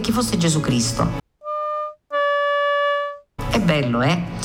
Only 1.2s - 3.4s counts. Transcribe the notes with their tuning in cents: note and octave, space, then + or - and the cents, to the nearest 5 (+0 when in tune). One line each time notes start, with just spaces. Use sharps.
D5 +45
D5 -35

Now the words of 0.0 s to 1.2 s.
chi fosse Gesù Cristo.